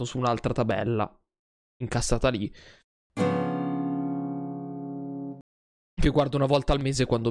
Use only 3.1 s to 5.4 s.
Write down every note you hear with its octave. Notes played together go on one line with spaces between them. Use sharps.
C#3 F3 A3 B3 C#4 D4